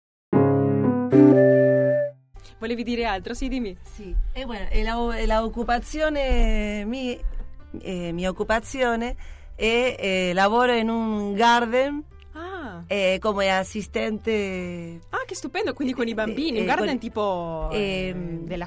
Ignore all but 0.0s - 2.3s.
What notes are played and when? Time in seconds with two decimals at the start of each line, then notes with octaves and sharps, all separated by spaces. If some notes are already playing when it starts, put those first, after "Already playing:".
0.33 G#2 C#3 G#3
0.84 B3
1.12 C3 D4
1.34 D5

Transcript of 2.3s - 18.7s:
volevi dire altro? Sì, dimmi. sì. E bueno, e la, e la occupazione, mi, eh, mia occupazione è eh, lavoro in un garden Ah, eh, come assistente. Ah che stupendo, quindi con i bambini, Eh, un garden con- tipo eh, ehm, della